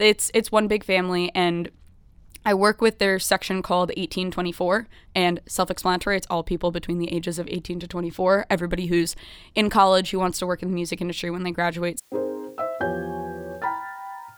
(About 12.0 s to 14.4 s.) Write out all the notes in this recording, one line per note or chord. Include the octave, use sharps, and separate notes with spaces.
C4 D#4 G#4 A#4 C5
C5 E5 E6
E2 F3 G4 C#5 G#5 G6
G5 A#5 B5 F6 A6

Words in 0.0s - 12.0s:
It's it's one big family and I work with their section called 1824 and self explanatory. It's all people between the ages of 18 to 24, everybody who's in college who wants to work in the music industry when they graduate.